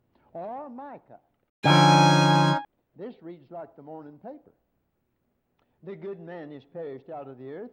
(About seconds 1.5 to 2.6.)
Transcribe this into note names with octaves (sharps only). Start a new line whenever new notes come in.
D3 F3 C#4 D#4 G#5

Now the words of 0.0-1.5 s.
Or Micah.